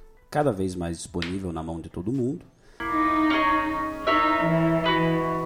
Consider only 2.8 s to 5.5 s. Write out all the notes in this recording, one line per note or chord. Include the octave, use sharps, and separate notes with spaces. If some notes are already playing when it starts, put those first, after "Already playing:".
Already playing: A#3 E4
D#4
C#4 G#4 D#5
D#4 E4 A#4 C#5 E5
E3
F#4 B4 D#5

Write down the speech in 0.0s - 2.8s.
cada vez mais disponível na mão de todo mundo.